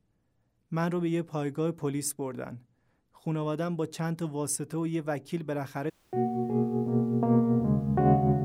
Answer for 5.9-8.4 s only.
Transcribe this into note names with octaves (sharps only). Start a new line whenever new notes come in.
B2 A#3 F#4
B2 A#3 G#4
B2 A#3
B2 A#3
D#2 C#3 G#3
D#2 C#3 G#3 F#4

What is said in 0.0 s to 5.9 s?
من رو به یه پایگاه پلیس بردن. خانوادم با چند تا واسطه و یه وکیل بالاخره